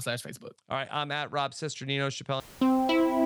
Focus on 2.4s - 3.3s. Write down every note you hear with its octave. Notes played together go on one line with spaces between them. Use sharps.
C4
E4